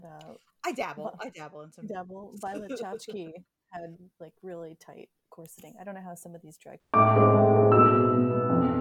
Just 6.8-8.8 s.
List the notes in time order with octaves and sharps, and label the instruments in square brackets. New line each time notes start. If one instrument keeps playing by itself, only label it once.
[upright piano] A2 D6
G#3 C4
A2
G#3 C4
B2 E6
B3
B2
B3
F2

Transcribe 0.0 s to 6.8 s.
uh, I dabble. I dabble in some. Dabble. Violet Chachki had like really tight corseting. I don't know how some of these drag